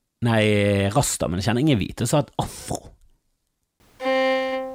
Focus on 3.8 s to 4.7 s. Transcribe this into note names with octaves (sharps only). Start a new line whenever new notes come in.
C4